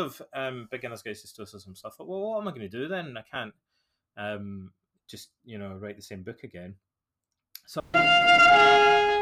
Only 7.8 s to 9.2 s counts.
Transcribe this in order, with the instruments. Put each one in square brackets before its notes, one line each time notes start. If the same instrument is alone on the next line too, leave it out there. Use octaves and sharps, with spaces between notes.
[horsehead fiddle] F5
[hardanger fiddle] G#4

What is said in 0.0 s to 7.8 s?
of um, beginners guides to stoicism stuff. But well, what am I going to do then? I can't um, just you know write the same book again. So